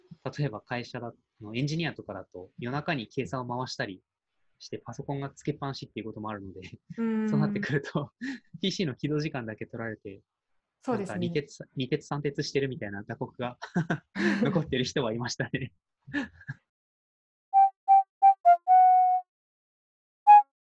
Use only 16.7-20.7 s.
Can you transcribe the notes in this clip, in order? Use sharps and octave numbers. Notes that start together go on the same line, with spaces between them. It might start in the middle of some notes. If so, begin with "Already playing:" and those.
G5
G5
G5
F5
F#5
G#5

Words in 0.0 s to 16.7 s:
例えば会社だのエンジニアとかだと夜中に計算を回したりしてパソコンがつけっぱなしっていうこともあるので、うんそうなってくると PC の起動時間だけ取られて、そうですね。二鉄二鉄三鉄してるみたいな打刻が残ってる人はいましたね。